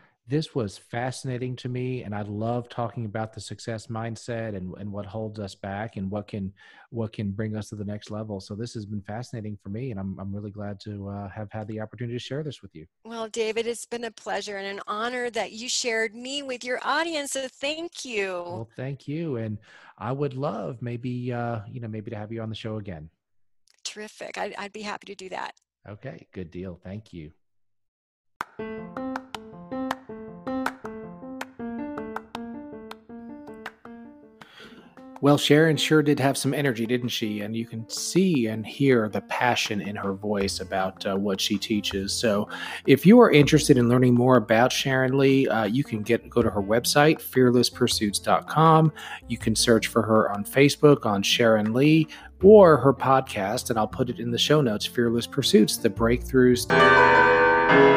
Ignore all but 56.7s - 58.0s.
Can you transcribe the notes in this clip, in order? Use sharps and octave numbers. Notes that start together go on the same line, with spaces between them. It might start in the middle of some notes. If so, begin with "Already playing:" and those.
Already playing: E2 C3 E3
D5
B4
B4
F2 C#3 E3